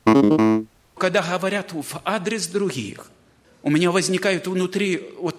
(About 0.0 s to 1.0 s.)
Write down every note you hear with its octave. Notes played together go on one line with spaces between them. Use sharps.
A2
C#3
G#2
D#3
A2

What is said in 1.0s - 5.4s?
когда говорят в адрес других, у меня возникает внутри вот